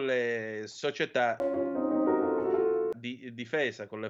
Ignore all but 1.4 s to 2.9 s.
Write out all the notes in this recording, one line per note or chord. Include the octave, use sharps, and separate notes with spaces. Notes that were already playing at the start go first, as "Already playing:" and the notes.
Already playing: C#4 F4
C#4 F4
C4 D#4
C4 D#4
F#4 A#4
F4 A4
A4
F#4
F4 A4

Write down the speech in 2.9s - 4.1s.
di difesa, con le